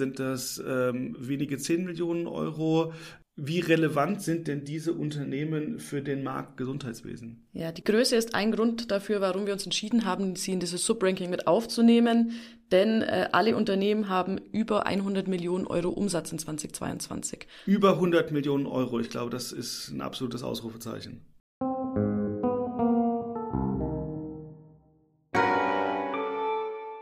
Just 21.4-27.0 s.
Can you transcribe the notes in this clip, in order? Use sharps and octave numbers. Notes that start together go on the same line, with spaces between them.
C4
G#2
B3
A#3
A4
C2
D#3
G2 C#4 F#4 A#4 B4
A4 D6